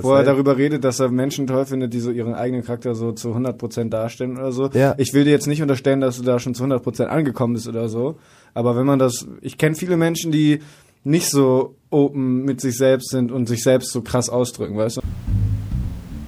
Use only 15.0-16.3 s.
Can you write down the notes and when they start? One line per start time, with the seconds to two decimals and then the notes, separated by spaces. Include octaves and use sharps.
15.03 F2 A#2
15.27 G#1 F#2
15.71 B1
15.84 F2
16.11 D2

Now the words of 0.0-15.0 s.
wo er darüber redet, dass er Menschen toll findet, die so ihren eigenen Charakter so zu 100% darstellen oder so. Ja. Ich will dir jetzt nicht unterstellen, dass du da schon zu 100% angekommen bist oder so. Aber wenn man das, ich kenne viele Menschen, die nicht so open mit sich selbst sind und sich selbst so krass ausdrücken, weißt du?